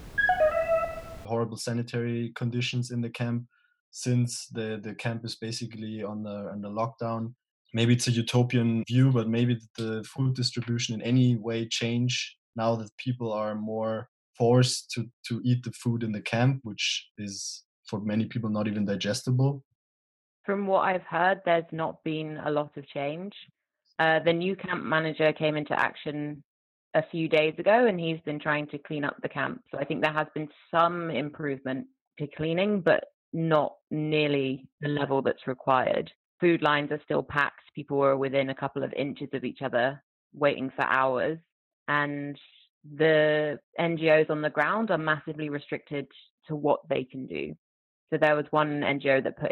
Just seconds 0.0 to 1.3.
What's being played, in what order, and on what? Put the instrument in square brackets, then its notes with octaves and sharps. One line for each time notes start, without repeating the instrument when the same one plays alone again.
[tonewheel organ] G#6
F#5
D#5
E5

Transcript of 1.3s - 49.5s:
horrible sanitary conditions in the camp since the the camp is basically on the on the lockdown? Maybe it's a utopian view but maybe the food distribution in any way change now that people are more forced to to eat the food in the camp which is for many people not even digestible from what i've heard there's not been a lot of change uh, the new camp manager came into action a few days ago, and he's been trying to clean up the camp. So I think there has been some improvement to cleaning, but not nearly the level that's required. Food lines are still packed. People are within a couple of inches of each other, waiting for hours. And the NGOs on the ground are massively restricted to what they can do. So there was one NGO that put